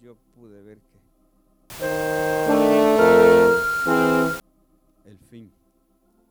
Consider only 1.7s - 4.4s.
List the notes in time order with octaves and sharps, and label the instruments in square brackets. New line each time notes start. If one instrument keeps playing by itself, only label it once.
[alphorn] D#3 [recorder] C5
[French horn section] A3 [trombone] D4
[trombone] F2 [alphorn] A#4 [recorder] F6
[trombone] E3 [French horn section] C4 [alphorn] G#4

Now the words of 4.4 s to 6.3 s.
el fin